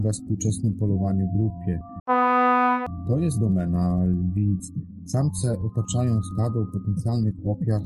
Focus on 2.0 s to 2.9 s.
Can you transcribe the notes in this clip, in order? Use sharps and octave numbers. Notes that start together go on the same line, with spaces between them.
B3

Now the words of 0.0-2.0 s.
we współczesnym polowaniu w grupie.